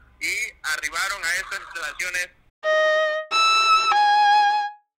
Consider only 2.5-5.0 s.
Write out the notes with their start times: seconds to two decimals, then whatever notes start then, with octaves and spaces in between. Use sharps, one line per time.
2.64 D#5
3.32 E6
3.94 G#5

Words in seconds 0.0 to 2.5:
y arribaron a estas instalaciones